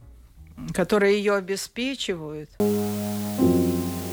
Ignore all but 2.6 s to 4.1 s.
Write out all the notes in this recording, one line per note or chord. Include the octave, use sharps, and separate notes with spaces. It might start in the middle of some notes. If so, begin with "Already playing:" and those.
Already playing: G#2 G#3 G#4
F#2 F3 C4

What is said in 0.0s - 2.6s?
которые ее обеспечивают.